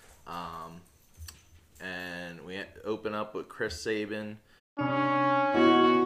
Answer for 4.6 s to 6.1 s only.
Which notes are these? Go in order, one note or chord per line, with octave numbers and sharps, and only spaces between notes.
C3 C#4 D4
B3 E4 F#4 D#5 G#6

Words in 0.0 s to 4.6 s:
Um, and we open up with Chris Sabin,